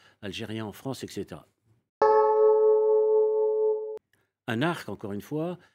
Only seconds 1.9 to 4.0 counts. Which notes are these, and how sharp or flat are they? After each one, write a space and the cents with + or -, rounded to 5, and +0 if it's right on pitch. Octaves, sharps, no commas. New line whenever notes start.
A4 -30 C#5 -10 A5 +0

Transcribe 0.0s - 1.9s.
algériens en France, etc.